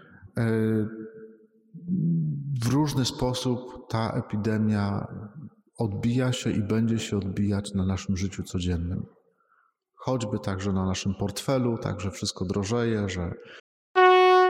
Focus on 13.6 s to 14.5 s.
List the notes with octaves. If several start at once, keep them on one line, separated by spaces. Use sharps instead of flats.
F#4